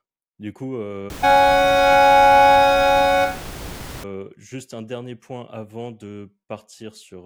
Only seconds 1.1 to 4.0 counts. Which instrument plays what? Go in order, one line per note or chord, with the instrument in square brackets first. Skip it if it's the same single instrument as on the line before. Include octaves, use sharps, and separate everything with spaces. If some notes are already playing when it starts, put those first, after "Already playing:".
[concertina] C#4 F#5 G#5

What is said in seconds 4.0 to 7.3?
juste un dernier point avant de partir sur.